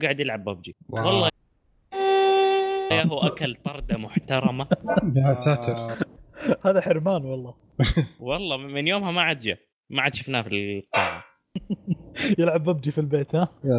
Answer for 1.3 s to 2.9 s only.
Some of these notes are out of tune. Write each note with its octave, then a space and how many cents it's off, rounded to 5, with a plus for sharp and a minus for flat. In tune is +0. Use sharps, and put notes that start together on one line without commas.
G4 -25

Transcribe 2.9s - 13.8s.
يا هو أكل طردة محترمة. يا ساتر. هذا حرمان والله. والله من يومها ما عاد جاء. ما عاد شفناه في القاعة. يلعب ببجي في البيت ها؟ يا